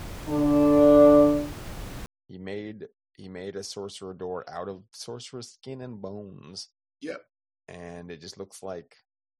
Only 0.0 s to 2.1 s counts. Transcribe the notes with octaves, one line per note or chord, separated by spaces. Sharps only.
D3 D4